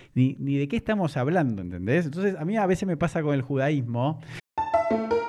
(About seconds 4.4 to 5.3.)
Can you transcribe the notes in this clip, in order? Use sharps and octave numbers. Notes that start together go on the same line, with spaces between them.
A5
E5
A3
A#4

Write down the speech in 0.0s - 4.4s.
ni, ni de qué estamos hablando, ¿entendés? Entonces, a mí a veces me pasa con el judaísmo,